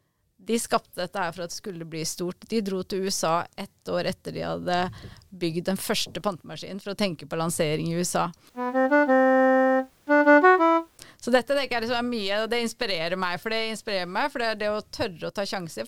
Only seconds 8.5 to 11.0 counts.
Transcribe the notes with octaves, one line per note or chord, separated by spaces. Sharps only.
B3
C4
D4
C4
D4
D4
F#4
E4